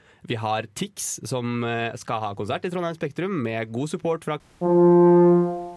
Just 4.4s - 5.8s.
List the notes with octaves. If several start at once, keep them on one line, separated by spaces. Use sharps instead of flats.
F3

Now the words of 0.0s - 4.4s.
Vi har Tix, som eh, skal ha konsert i Trondheim Spektrum med god support fra